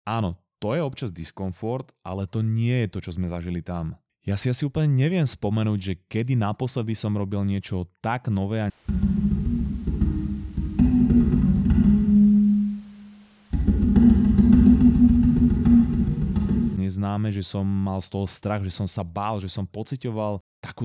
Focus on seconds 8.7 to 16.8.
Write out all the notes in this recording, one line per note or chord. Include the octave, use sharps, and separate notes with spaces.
F#3
F#3
G#3
G#3
A#3
C#4
C#4
D#4
D#4
B3
B3
A#3
G#3
F3
F#3
G#3
B3
A#3
G#3
C#4
C#4
B3
A#3
G#3
G#3
A#3
B3
B3
B3
A#3
A#3
B3
A#3
G#3
A#3
G#3
F#3
D#3
F#3
G#3
A#3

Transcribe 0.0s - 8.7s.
Áno, to je občas diskomfort, ale to nie je to, čo sme zažili tam. Ja si asi úplne neviem spomenúť, že kedy naposledy som robil niečo tak nové a